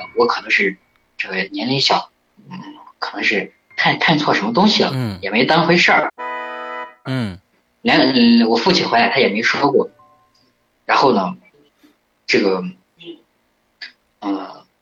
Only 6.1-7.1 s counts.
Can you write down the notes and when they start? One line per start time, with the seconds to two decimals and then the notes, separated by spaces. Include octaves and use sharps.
6.18 B3 E4 A4 B4 D#5 B5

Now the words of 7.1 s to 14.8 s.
嗯连嗯我父亲回来他也没说过。然后呢，这个，呃，